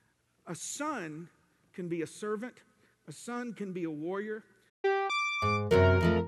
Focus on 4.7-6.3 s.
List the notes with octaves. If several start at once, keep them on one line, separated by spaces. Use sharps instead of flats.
G4
D6
G#2
F#2 C3 F#3 A#4
F2 F3 A3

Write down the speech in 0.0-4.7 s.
a son can be a servant, a son can be a warrior,